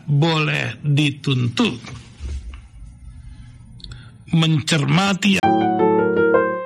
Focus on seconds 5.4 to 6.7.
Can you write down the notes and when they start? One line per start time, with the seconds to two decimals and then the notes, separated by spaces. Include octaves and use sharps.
5.43 A2 F#3 G5
5.61 F#5
5.79 A2 F#3 A4
5.98 A#4
6.16 A2 F#3 A#4
6.34 C5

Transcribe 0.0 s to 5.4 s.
boleh dituntut. Mencermati